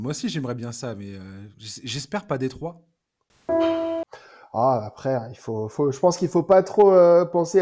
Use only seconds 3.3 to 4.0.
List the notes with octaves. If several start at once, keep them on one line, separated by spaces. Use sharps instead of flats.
E4